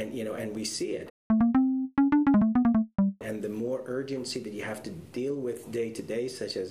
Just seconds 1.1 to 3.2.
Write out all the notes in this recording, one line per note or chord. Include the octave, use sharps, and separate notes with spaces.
A3
A#3
C4
C#4
D4
C#4
G#3
A3
B3
A#3
A3
G3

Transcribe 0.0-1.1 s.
and you know, and we see it.